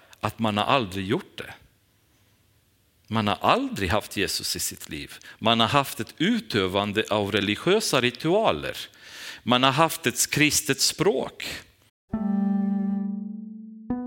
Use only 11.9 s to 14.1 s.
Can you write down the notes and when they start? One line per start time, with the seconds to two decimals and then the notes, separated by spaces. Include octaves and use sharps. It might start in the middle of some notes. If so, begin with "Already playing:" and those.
12.13 G3 A3
13.90 B3